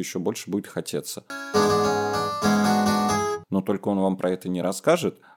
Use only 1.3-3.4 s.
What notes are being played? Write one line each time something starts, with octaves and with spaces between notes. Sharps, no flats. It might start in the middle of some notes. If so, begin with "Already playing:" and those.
Already playing: C#4 E4
G#2 G#3 B3 D4
E4
D4
C#4
D4
G#2 G#3 B3 C#4 E4
D4 F#4
D4 F#4
E4 G#4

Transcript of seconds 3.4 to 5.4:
Но только он вам про это не расскажет,